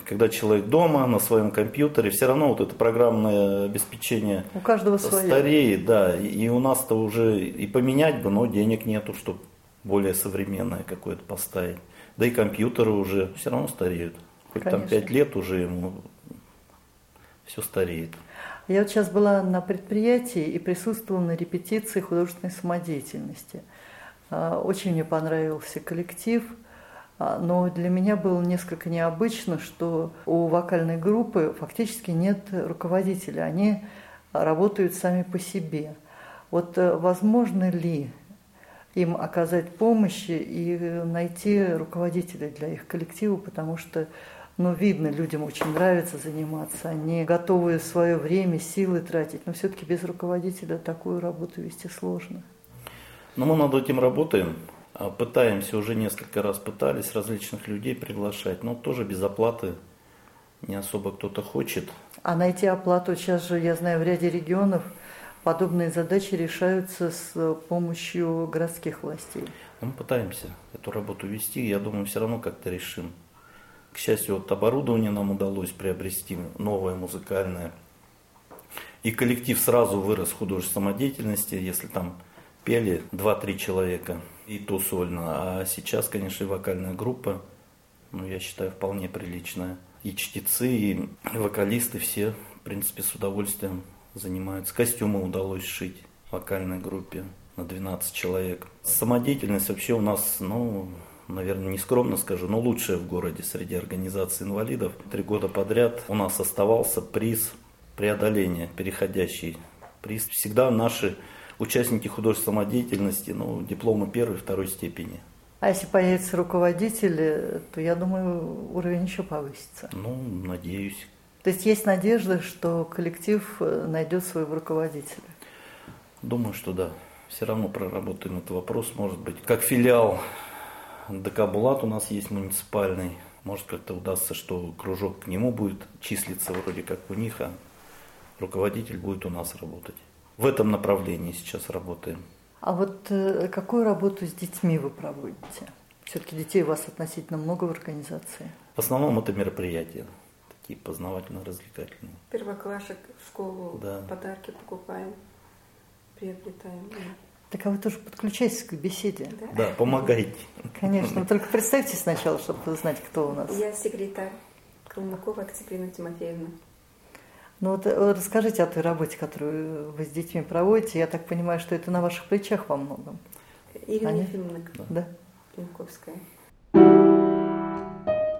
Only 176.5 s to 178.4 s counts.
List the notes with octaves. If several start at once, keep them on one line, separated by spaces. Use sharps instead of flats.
E3 G3 E4 F#4
D#5